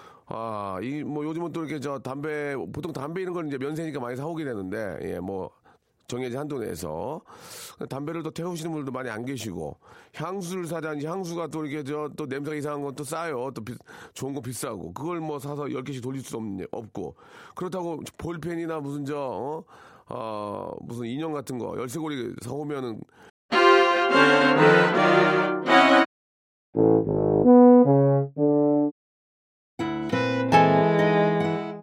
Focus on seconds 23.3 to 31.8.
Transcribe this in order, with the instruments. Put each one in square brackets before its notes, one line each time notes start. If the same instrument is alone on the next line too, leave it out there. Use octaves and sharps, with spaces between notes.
[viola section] F4 G4 C5
D3 C4 C#4 C5 C#5 F5
D#3 F3 A4 B4
D#3 F#3 F4 D5
C4 C#4 E4 D#5 F#5
[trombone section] A1
G#1
B3
C#3
D3
[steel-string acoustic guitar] D2 E4 F#5
[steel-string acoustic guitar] A#2 C4 [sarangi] B4
[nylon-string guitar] E3 [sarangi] G#3 [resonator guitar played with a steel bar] A4 G#5 A5
[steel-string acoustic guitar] D#4 D#5 F#5
E4 F#5